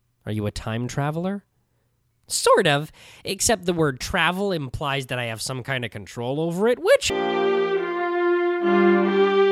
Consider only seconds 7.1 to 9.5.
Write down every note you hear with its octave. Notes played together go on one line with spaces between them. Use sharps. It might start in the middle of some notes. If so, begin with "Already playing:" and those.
Already playing: F3 A#3 D4 G4
F4
G3 D4 F4
G4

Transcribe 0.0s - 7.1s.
Are you a time traveler? Sort of, except the word travel implies that I have some kind of control over it, which